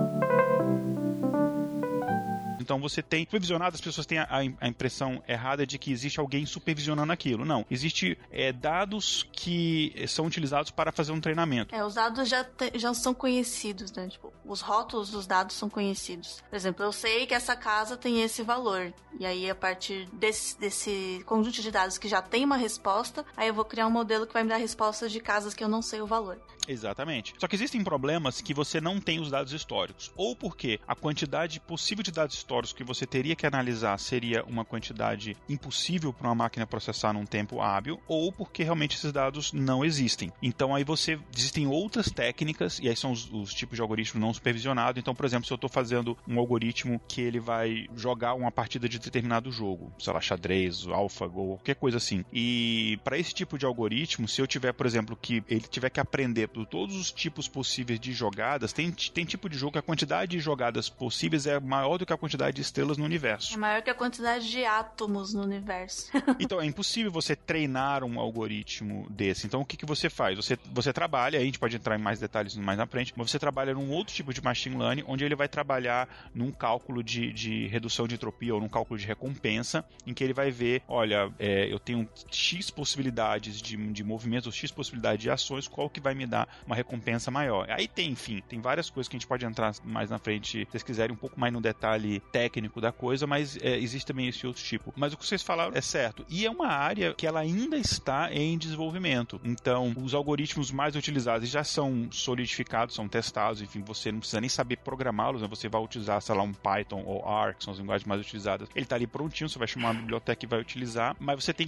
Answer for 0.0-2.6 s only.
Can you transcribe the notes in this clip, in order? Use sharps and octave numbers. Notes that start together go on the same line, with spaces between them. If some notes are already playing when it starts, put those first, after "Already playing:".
Already playing: D3 F#3 A3 E5
C5
B4
C5
C3 G3 E4
D4
C4
D3 F#3 A3 D4
B4
F#5
A2 F#3 A3 G5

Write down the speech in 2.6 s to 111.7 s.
Então você tem supervisionado, as pessoas têm a, a impressão errada de que existe alguém supervisionando aquilo. Não, existe é, dados que são utilizados para fazer um treinamento. É, os dados já, te, já são conhecidos, né? Tipo, os rótulos dos dados são conhecidos. Por exemplo, eu sei que essa casa tem esse valor. E aí, a partir desse, desse conjunto de dados que já tem uma resposta, aí eu vou criar um modelo que vai me dar respostas de casas que eu não sei o valor. Exatamente. Só que existem problemas que você não tem os dados históricos. Ou porque a quantidade possível de dados históricos que você teria que analisar seria uma quantidade impossível para uma máquina processar num tempo hábil, ou porque realmente esses dados não existem. Então aí você existem outras técnicas, e aí são os, os tipos de algoritmo não supervisionado. Então, por exemplo, se eu estou fazendo um algoritmo que ele vai jogar uma partida de determinado jogo, sei lá, xadrez, AlphaGo, qualquer coisa assim. E para esse tipo de algoritmo, se eu tiver, por exemplo, que ele tiver que aprender por todos os tipos possíveis de jogadas, tem, tem tipo de jogo que a quantidade de jogadas possíveis é maior do que a quantidade de estrelas no universo. É maior que a quantidade de átomos no universo. então é impossível você treinar um algoritmo desse. Então o que, que você faz? Você, você trabalha, a gente pode entrar em mais detalhes mais na frente, mas você trabalha num outro tipo de machine learning, onde ele vai trabalhar num cálculo de, de redução de entropia ou num cálculo de recompensa, em que ele vai ver, olha, é, eu tenho X possibilidades de, de movimentos, X possibilidades de ações, qual que vai me dar uma recompensa maior. Aí tem, enfim, tem várias coisas que a gente pode entrar mais na frente, se vocês quiserem, um pouco mais no detalhe técnico da coisa, mas é, existe também esse outro tipo. Mas o que vocês falaram é certo. E é uma área que ela ainda está em desenvolvimento. Então, os algoritmos mais utilizados já são solidificados, são testados, enfim, você não precisa nem saber programá-los, né? Você vai utilizar, sei lá, um Python ou R, que são as linguagens mais utilizadas. Ele está ali prontinho, você vai chamar uma biblioteca e vai utilizar, mas você tem